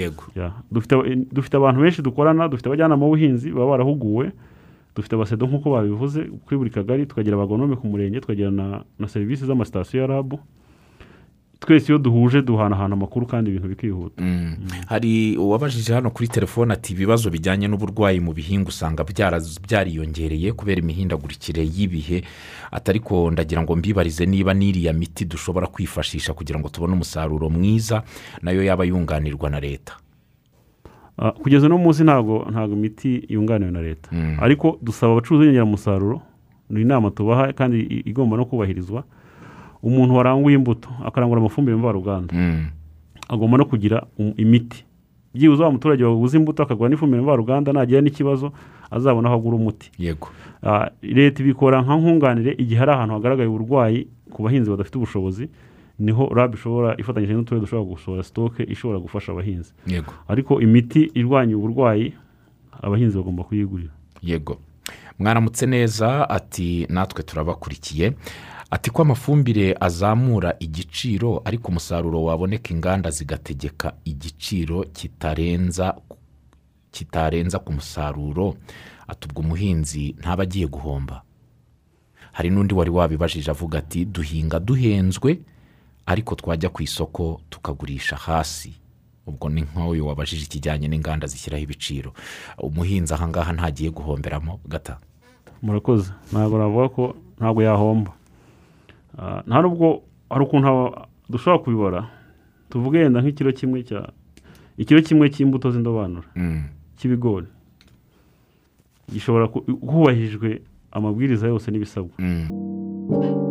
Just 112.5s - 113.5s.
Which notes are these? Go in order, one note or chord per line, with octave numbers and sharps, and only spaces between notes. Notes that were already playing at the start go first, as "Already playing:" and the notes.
Already playing: G2 E3 A#3
D3 G3 C#4 G4 A#4